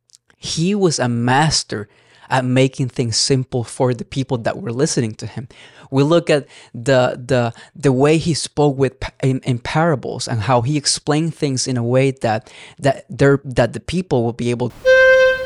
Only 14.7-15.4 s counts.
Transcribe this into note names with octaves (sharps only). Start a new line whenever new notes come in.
C5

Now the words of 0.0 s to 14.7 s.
He was a master at making things simple for the people that were listening to him. We look at the the the way he spoke with in, in parables and how he explained things in a way that that there that the people will be able